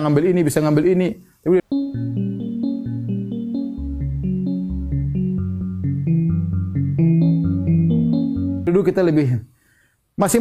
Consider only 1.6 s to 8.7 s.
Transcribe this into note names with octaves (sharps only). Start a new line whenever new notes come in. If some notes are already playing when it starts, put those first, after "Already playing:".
C#4
A#2
G3
A#3
C#4
A#2
G3
A#3
C#4
C#2
C#3
F#3
C#4
C#2
C#3
F#3
F#2
F#2
C#3
E3
F#2
F#2
C#3
E3
C#4
F#2
E3
A#3
C#4
F#2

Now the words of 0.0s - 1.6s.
ngambil ini, bisa ngambil ini. Tapi